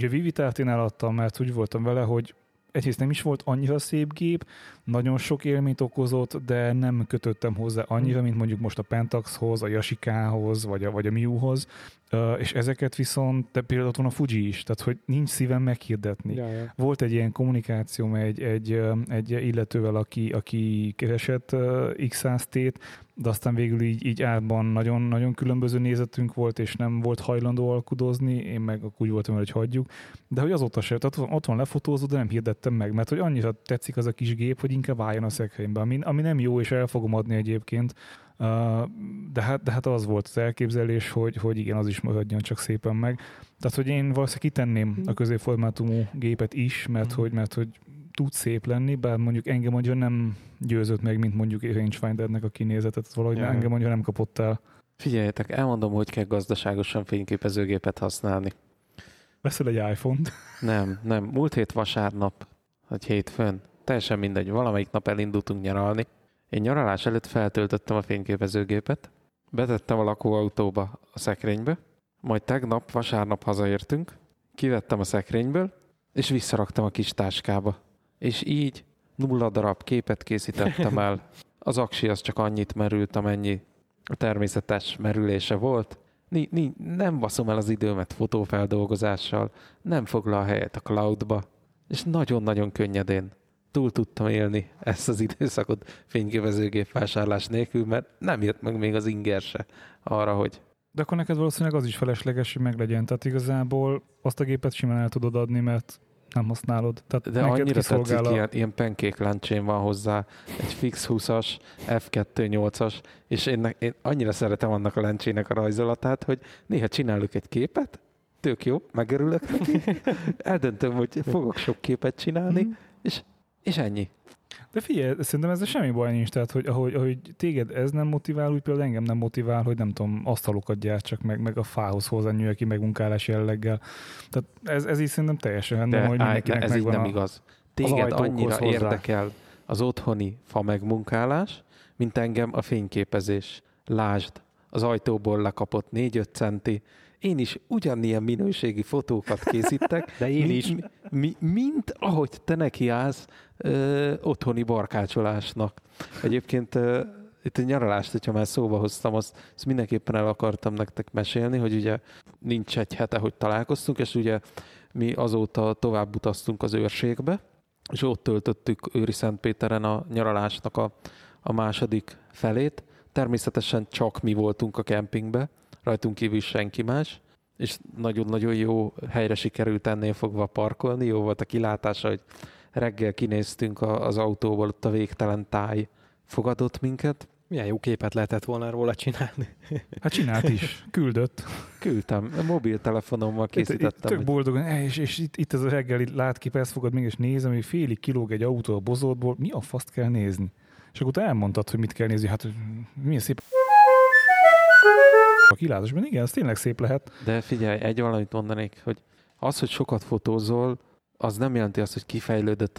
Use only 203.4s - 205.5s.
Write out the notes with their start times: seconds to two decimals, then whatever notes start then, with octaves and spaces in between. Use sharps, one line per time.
203.53 C5
203.68 G#5
203.86 C5
204.12 A6
204.28 F#5
204.43 E5
204.55 E5
204.69 F#6
204.84 G#4
204.97 C#5
205.12 A4
205.37 F6